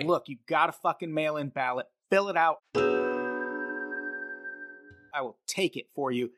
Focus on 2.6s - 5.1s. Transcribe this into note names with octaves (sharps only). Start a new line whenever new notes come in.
F#3 B3 D4 G#4 E6 G6